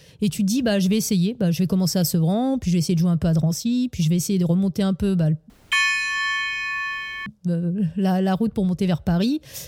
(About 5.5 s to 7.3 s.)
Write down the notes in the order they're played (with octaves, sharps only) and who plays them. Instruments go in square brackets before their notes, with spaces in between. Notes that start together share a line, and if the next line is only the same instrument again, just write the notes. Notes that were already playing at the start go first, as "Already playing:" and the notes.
[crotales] C#6 A6 C#7 D#7 G7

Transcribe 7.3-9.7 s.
euh, la, la route pour monter vers Paris.